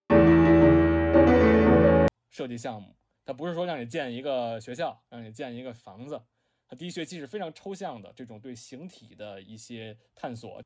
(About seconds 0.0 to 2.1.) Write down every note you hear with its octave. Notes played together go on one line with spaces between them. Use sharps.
E2 E3 A3
E4
E4
E2 E3 E4
E2 E3 C#4
B3
A3
A3
E2 E3 B3
C#4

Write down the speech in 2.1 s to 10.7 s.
设计项目。它不是说让你建一个学校，让你建一个房子。它第一学期是非常抽象的，这种对形体的一些探索。